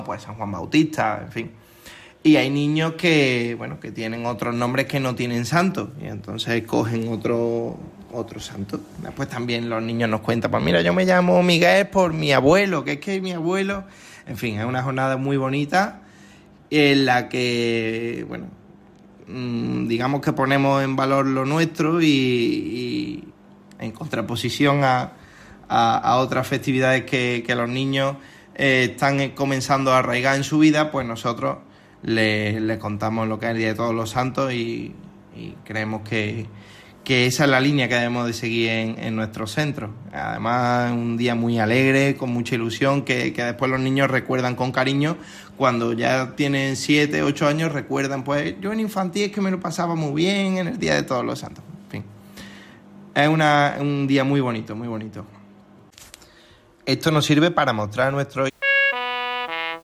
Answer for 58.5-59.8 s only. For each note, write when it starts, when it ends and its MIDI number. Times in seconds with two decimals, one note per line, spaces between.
58.62 58.91 73
58.93 59.47 59
59.48 59.73 52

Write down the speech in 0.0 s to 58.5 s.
pues San Juan Bautista, en fin y hay niños que, bueno, que tienen otros nombres que no tienen santo y entonces cogen otro, otro santo. Después también los niños nos cuentan, pues mira, yo me llamo Miguel por mi abuelo, que es que mi abuelo... En fin, es una jornada muy bonita en la que, bueno, mm, digamos que ponemos en valor lo nuestro y, en contraposición a, a, otras festividades que, que los niños eh, están comenzando a arraigar en su vida, pues nosotros le, contamos lo que es el Día de Todos los Santos y, creemos que, esa es la línea que debemos de seguir en, nuestro centro. Además, un día muy alegre, con mucha ilusión, que, después los niños recuerdan con cariño. Cuando ya tienen 7, 8 años, recuerdan, pues yo en infantil es que me lo pasaba muy bien en el Día de Todos los Santos. En fin, es un día muy bonito, muy bonito. Esto nos sirve para mostrar a nuestros